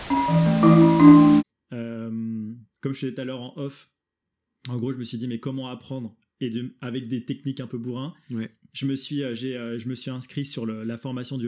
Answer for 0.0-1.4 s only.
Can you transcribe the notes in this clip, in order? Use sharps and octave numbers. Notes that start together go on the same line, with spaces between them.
C#4
E3
A3
E3 E4
C#4
E3 D4
A3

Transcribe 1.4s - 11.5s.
Euh, comme je disais tout à l'heure en off, en gros, je me suis dit, mais comment apprendre et de- avec des techniques un peu bourrin. Ouais. Je me suis, euh, j'ai, euh, je me suis inscrit sur le- la formation du